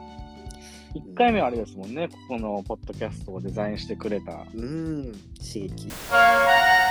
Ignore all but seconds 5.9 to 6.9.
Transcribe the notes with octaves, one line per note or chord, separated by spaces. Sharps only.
A#3 C#5 F5
F#5 A#5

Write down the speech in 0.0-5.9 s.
1回目はあれですもんね、ここのポッドキャストをデザインしてくれたうん、刺激。